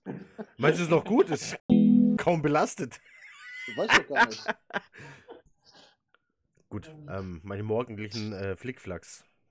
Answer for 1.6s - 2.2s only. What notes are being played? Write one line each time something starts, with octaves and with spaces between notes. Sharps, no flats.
E3 G#3 B3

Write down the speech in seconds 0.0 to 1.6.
Meinst du es noch gut? Es ist